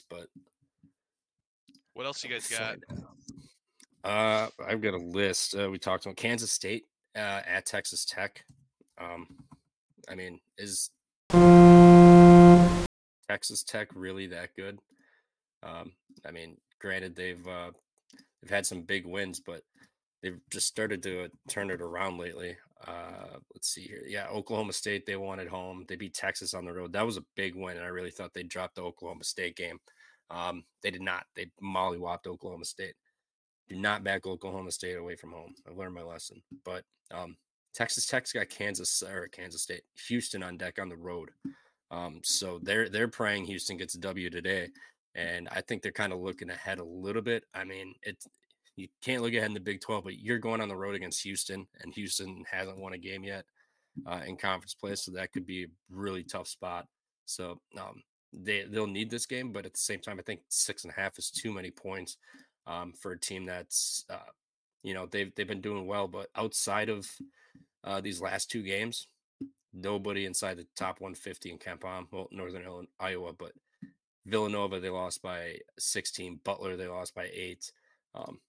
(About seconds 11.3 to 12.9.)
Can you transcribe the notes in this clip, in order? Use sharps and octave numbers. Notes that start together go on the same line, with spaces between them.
F3